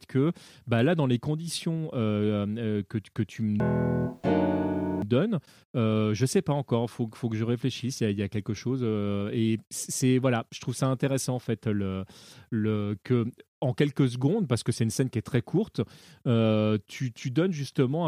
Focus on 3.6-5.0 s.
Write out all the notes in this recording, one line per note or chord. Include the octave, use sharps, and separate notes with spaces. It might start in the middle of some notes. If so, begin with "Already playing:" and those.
Already playing: E2 B2 G#3
F#2 D3 F#3 A#3 D#4